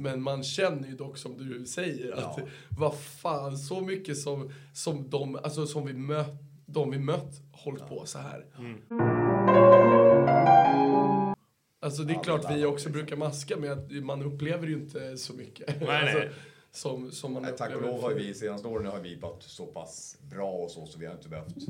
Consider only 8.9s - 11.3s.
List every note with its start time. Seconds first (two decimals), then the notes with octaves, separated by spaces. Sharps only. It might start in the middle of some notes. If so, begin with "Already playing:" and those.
Already playing: A#3
8.99 A#1
9.26 G3
9.48 C5
9.54 A#2 C#5
9.72 C5
9.81 A#3
9.92 C#5
10.09 C#2
10.27 F5
10.37 E3
10.46 G5
10.65 C#3 G#5
10.92 G3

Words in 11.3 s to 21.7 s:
Alltså det är Ja, klart vi också liksom. brukar maska men att man upplever ju inte så mycket. nej. alltså, som, som man Nej, tack och lov har vi senaste åren har vi varit så pass bra och så så vi har inte behövt.